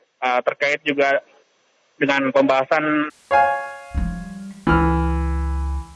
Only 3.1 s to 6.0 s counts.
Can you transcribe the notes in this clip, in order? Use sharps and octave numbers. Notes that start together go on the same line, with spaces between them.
C#5 F5 G#5
F3 G3
C#2 E3 F6